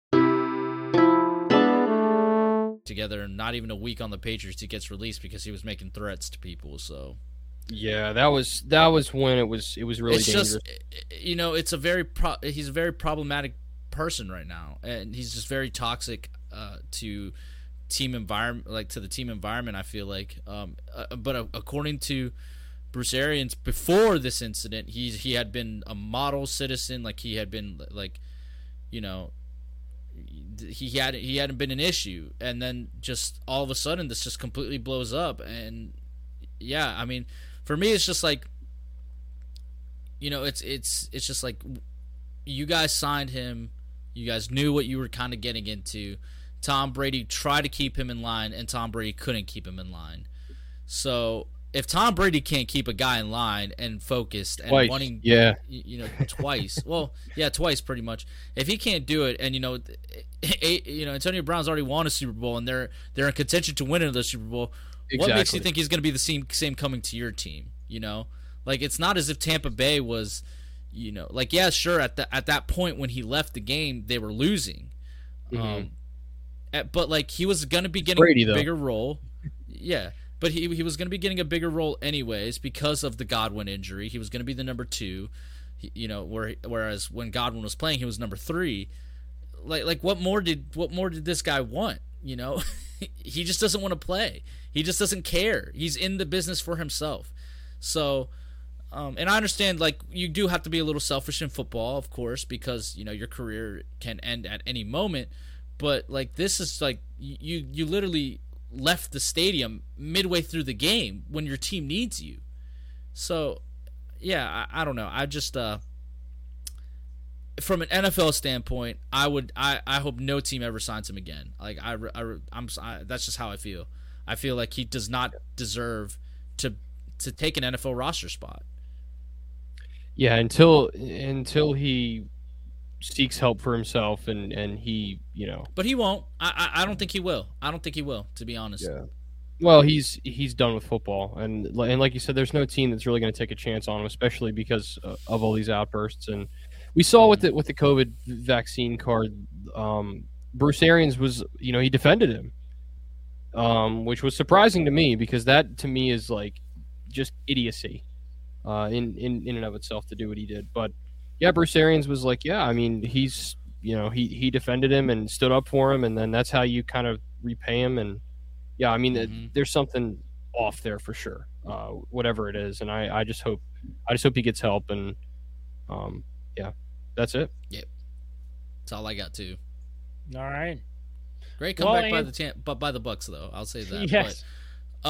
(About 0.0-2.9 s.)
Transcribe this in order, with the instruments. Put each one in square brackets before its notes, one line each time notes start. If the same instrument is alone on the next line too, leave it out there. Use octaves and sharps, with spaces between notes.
[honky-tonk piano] C3 [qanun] E4
[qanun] F3 E4
[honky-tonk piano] G#3 D4 [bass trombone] B3 [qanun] E5 A5 B5
[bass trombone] A3